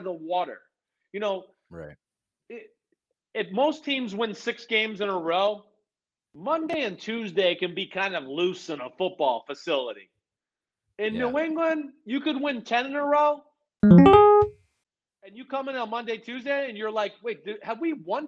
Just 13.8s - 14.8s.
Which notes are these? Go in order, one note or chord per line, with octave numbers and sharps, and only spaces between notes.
G#3
F3
C#4
G4
G#4